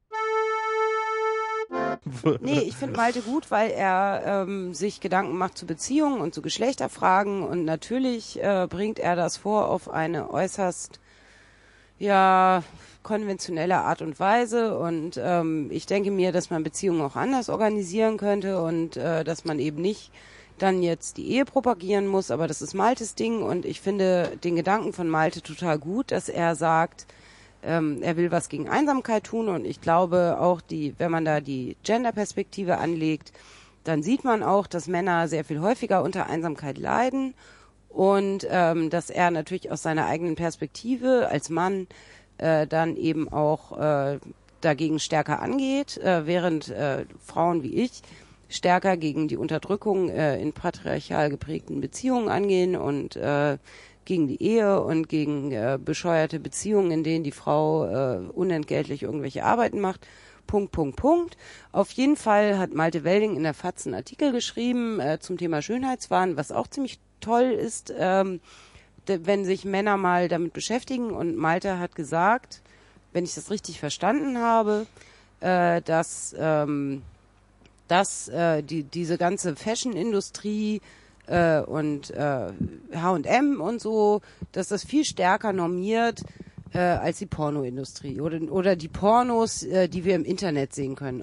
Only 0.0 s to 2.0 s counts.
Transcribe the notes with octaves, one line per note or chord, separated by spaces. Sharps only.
A4
D#2 A3 C4 F4